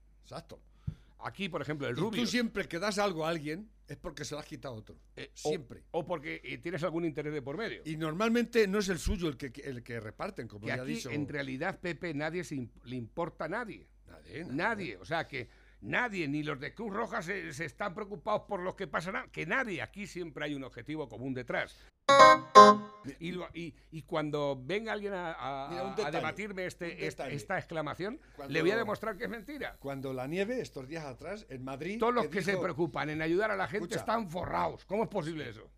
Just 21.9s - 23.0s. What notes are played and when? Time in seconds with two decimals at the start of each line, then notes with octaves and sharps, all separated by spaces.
22.09 C#4
22.19 C4 D#4
22.55 G#3 C4